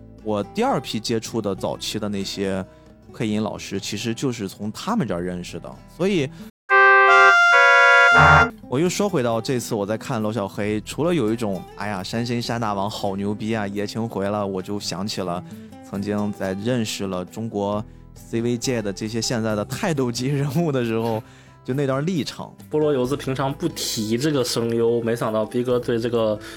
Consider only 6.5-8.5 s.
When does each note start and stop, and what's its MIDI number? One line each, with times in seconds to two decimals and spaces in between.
6.70 7.29 67
6.70 7.29 72
7.08 8.42 77
7.52 8.07 71
7.52 8.07 73
8.14 8.40 40
8.14 8.40 50
8.14 8.40 51